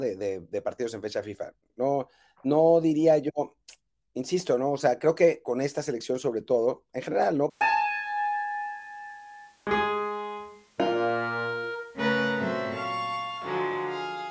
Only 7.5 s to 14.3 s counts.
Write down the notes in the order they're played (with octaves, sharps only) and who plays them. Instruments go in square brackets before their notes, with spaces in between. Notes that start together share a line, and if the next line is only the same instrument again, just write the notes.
[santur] G#5 A5
[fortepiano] G#3 G#4
[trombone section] A#2 [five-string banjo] F4 [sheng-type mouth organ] A#4
[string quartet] C#3 A3 A#4 B4 A#5 A6
A#2 F#3 C4 A4 C5 E5
F5 A5 C#6
D3 F3 F#3 G#3
G#4 F5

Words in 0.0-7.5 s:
De, de, de partidos en fecha FIFA. No, no diría yo, insisto, ¿no? O sea, creo que con esta selección sobre todo, en general, ¿no?